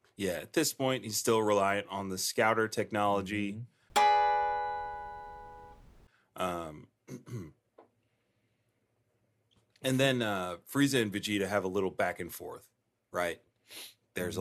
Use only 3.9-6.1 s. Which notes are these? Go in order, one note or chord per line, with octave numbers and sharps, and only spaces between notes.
G#4 B4 D5 B5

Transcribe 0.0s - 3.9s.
Yeah, at this point, he's still reliant on the scouter technology.